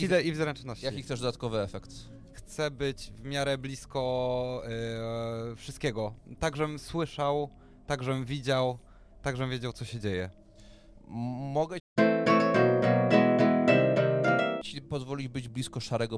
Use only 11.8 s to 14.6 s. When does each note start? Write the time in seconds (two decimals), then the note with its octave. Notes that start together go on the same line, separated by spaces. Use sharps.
11.98 E3 A3 C4 C5
12.26 E3 A3 C4 C#5
12.40 C#5
12.54 B2 F#3 A#3 C5
12.82 B2 F#3 A#3
13.10 E3 G#3 B3 E5
13.39 E3 G#3 B3
13.68 C3 D#3 G3 C4 E5
13.96 C3 D#3 G3 C4
14.24 E3 G3 A#3 F5
14.39 E5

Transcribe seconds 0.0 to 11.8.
sile, i w zręczności. Jaki chcesz dodatkowy efekt? Chcę być w miarę blisko y, wszystkiego. Tak, żebym słyszał, tak, żebym widział, tak, żebym wiedział, co się dzieje. M- Mogę